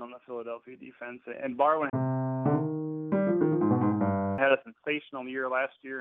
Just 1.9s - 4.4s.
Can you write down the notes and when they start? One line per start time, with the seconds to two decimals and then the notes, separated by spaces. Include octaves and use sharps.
1.93 C3
2.45 D3
2.53 D#3
3.12 G3
3.27 F3
3.41 D#3
3.51 F3
3.61 G#2
3.70 B2
3.81 G#2
3.91 G#2
4.01 G2